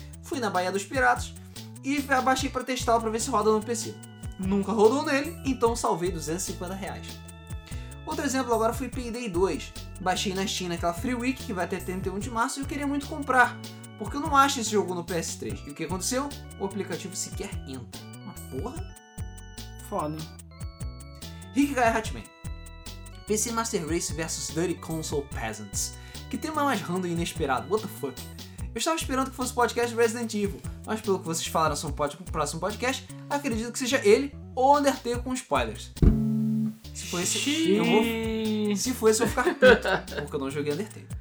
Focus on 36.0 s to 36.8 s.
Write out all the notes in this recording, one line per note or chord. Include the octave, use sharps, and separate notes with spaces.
C#3 A3